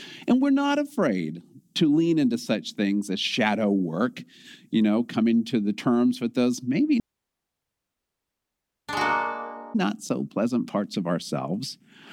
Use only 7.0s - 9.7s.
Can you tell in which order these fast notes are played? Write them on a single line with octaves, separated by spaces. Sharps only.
D4 G#3 F#4 A#3